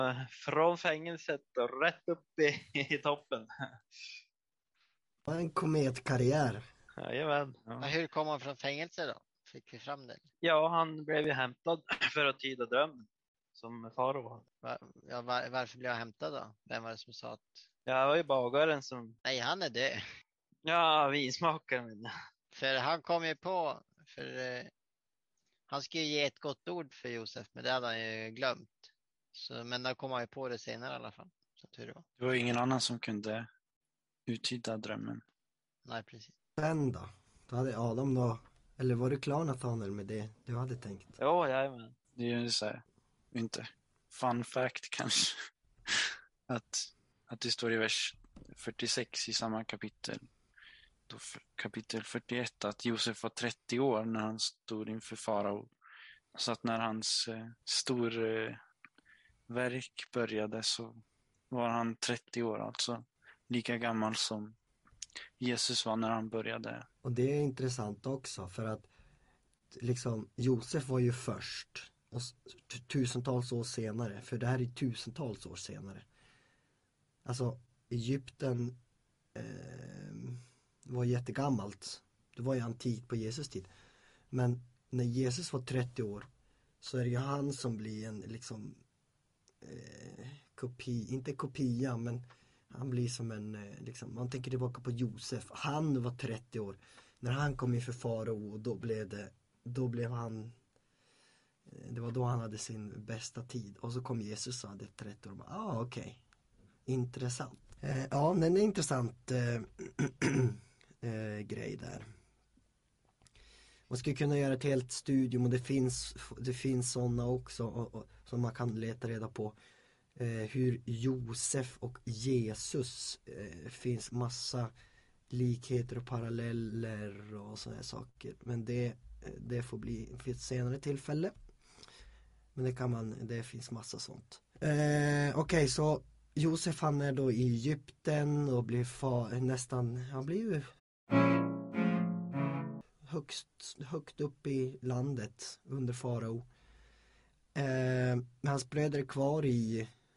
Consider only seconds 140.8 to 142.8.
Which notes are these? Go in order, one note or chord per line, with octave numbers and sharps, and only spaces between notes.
A#2 F3 G#3 C#4 E4
A2 F3 G#3 C#4
C#3 E3 A3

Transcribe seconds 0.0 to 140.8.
från fängelset och rätt upp i, i toppen. En kometkarriär. Jajamän. Ja, hur kom han från fängelse då? Fick vi fram det? ja, han blev ju hämtad för att tyda drömmen som farao hade. Va, ja, var, varför blev jag hämtad då? Vem var det som sa att Ja, det var ju bagaren som, nej, han är död? ja, vinsmakaren menar. För han kom ju på, för eh, han skulle ju ge ett gott ord för Josef, men det hade han ju glömt. Så, men då kom han ju på det senare i alla fall. Så tur det var. Det var ingen annan som kunde uttyda drömmen. Nej, precis. Sen då? Då hade Adam då, eller var du klar Nathaniel med det du hade tänkt? Jo, jajamän. Det är ju så här, inte fun fact kanske, att, att det står i vers 46 i samma kapitel, då kapitel 41, att Josef var 30 år när han stod inför farao. Så att när hans eh, stor eh, verk började så var han 30 år, alltså lika gammal som Jesus var när han började. Och det är intressant också för att liksom Josef var ju först och tusentals år senare, för det här är tusentals år senare. Alltså Egypten eh, var jättegammalt. Det var ju antikt på Jesus tid. Men när Jesus var 30 år så är det ju han som blir en liksom eh, kopia, inte kopia men han blir som en, eh, liksom, man tänker tillbaka på Josef, han var 30 år. När han kom inför farao, då blev det, då blev han eh, det var då han hade sin bästa tid och så kom Jesus och hade 30 år och bara, ah okej, intressant. Eh, ja, men det är en intressant eh, eh, grej där. Man skulle kunna göra ett helt studium och det finns, det finns sådana också och, och, som man kan leta reda på Eh, hur Josef och Jesus eh, finns massa likheter och paralleller och sådana saker. Men det, eh, det får bli för ett senare tillfälle. Men det kan man, det finns massa sånt. Eh, Okej, så Josef han är då i Egypten och blir far, nästan, han blir ju